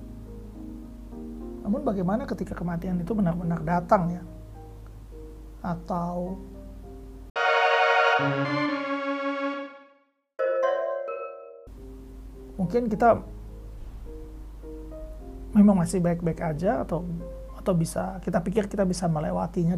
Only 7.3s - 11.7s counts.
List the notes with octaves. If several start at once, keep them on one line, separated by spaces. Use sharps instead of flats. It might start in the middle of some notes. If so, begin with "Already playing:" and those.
A#4 C#5 D#5 F5 F#5
C#3
D4 C6
C#4
F4 A#4 C5 D#5
C#5 D5 E5 F#5 C6
A#4